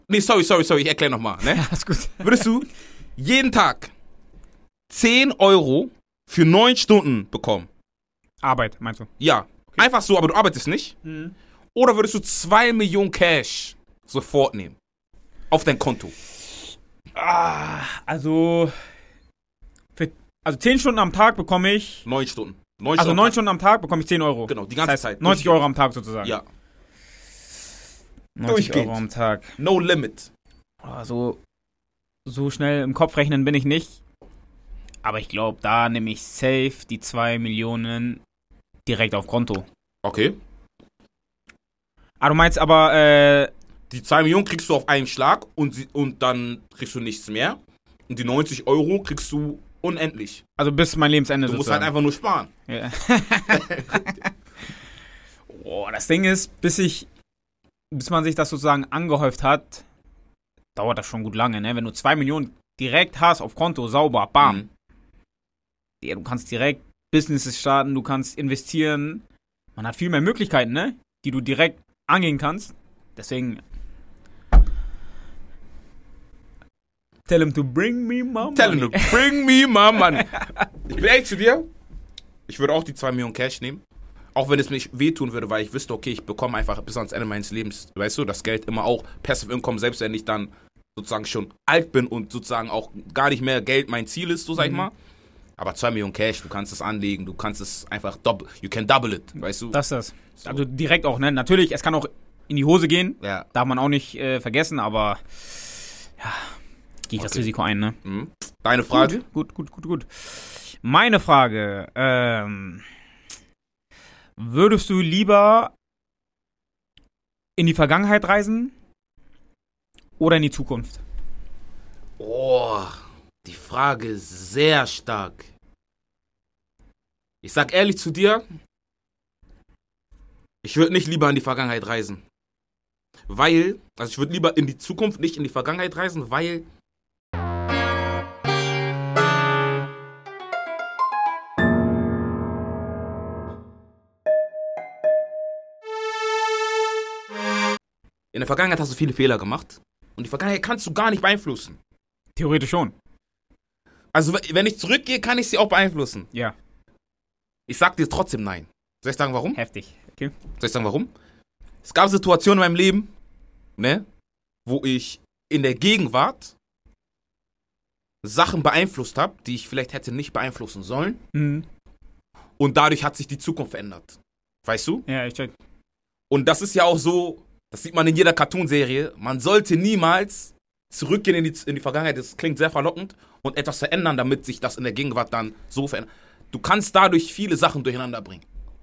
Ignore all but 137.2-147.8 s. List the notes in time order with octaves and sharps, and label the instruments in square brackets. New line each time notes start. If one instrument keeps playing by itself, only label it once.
[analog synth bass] F2
[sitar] A#3 C#4
[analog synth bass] C#3 [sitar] A#3 G4
[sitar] E3 G#4 E5 [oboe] D4
[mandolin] G4
F#4
F5
E4
F5
C6
G#5
E4
[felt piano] E1 F#2 A#2 A#3 A6
[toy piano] D#5
F#5
D#5
[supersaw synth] A4
G#3 C5 A#5 D6 G#6 D7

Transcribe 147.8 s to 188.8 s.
in der Vergangenheit hast du viele Fehler gemacht. Und die Vergangenheit kannst du gar nicht beeinflussen. Theoretisch schon. Also wenn ich zurückgehe, kann ich sie auch beeinflussen. Ja, Ich sag dir trotzdem nein. Soll ich sagen, warum? heftig. Okay. Soll ich sagen, warum? Es gab Situationen in meinem Leben, ne, wo ich in der Gegenwart Sachen beeinflusst habe, die ich vielleicht hätte nicht beeinflussen sollen. Mhm. Und dadurch hat sich die Zukunft verändert. Weißt du? Ja, ich check. Und das ist ja auch so, das sieht man in jeder Cartoonserie. Man sollte niemals zurückgehen in die, in die Vergangenheit. Das klingt sehr verlockend. Und etwas verändern, damit sich das in der Gegenwart dann so verändert. Du kannst dadurch viele Sachen durcheinander bringen.